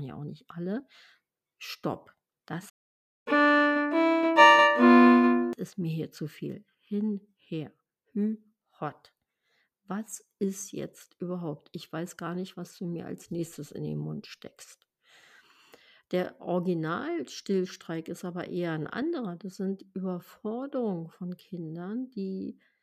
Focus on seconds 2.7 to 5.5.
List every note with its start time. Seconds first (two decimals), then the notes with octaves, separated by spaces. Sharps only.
3.28 D4
3.92 E4
4.37 D5 A#5
4.76 B3 F4